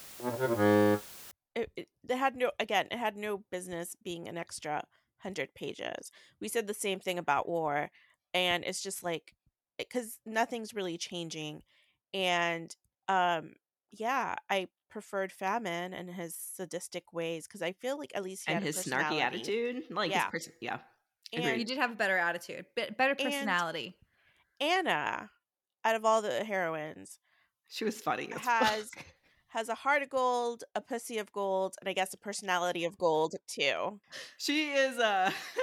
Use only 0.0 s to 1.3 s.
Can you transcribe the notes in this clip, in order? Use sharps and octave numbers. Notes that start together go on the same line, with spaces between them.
B2
A#2
C3
A#2
G#2